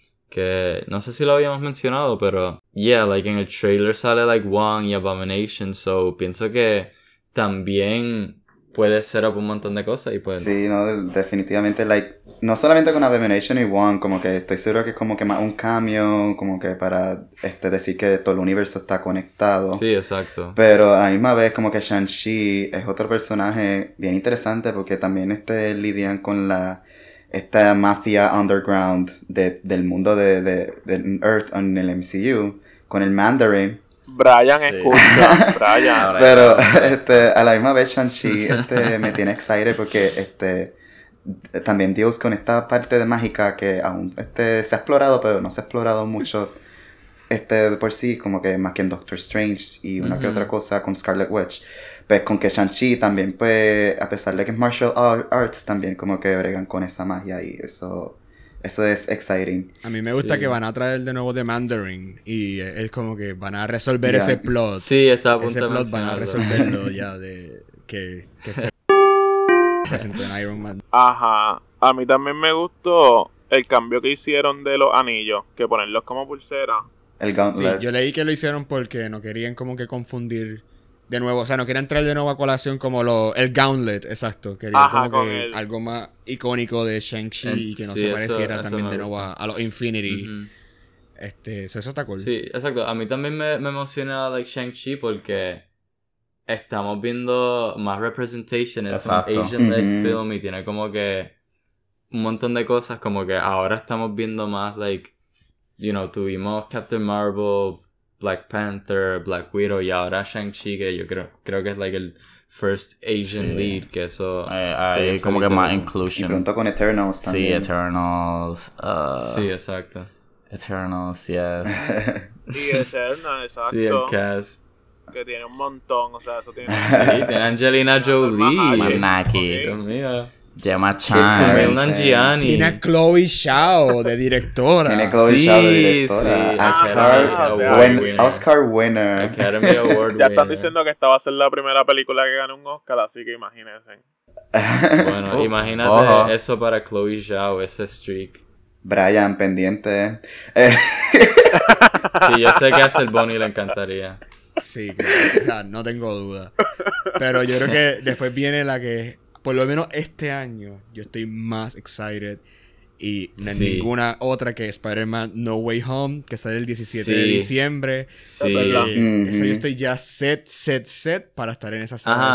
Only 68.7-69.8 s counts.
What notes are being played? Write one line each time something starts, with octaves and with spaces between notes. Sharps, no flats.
G4
F4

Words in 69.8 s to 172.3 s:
presentó en Iron Man. Ajá. A mí también me gustó el cambio que hicieron de los anillos, que ponerlos como pulsera. el Sí, Gauntlet yo leí que lo hicieron porque no querían como que confundir de nuevo, o sea, no querían traer de nuevo a colación como lo, el Gauntlet, exacto. Querían Ajá, como que el- algo más icónico de Shang-Chi Eh, y que no sí, se pareciera eso también de nuevo a, los Infinity. Este, eso, eso está cool. Sí, exacto. A mí también me, me emociona like Shang-Chi porque estamos viendo más representation. Es un. Asian-led film y tiene como que un montón de cosas como que ahora estamos viendo más like, you know, tuvimos Captain Marvel, Black Panther, Black Widow y ahora Shang-Chi que yo creo, creo que es like el first Asian Sí. lead que eso... Eh, hay bien como que más verlo. y inclusion. pronto con Eternals Sí, también Eternals. uh, Sí, exacto. Eternals, yes. Y Eterna, exacto. Sí, el cast. Que tiene un montón, o sea, eso tiene... Sí, tiene Angelina Jolie. Manaki. Dios mío. Gemma Chan. Nanjiani. Tiene a Chloe Shao de directora. Tiene Chloe Sí, Zhao de directora. sí, Oscar, Academy win- Award winner. Oscar winner. Academy Award Ya están diciendo que esta va a ser la primera película que gane un Oscar, así que imagínense. Bueno, Oh, imagínate eso para Chloe Zhao, ese streak. Brian, pendiente. Eh, Sí, yo sé que a Bonnie le encantaría. Sí, claro, no tengo duda. Pero yo creo que después viene la que, por lo menos este año, yo estoy más excited. Y no hay Sí. ninguna otra que Spider-Man No Way Home, que sale el 17 de Sí. diciembre. Sí. Eh, esa yo estoy ya set, set, set para estar en esa sala Ajá.